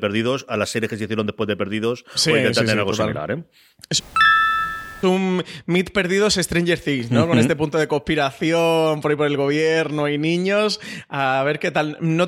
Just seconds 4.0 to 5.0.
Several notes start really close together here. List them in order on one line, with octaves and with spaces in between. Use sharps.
E6 A6 G#6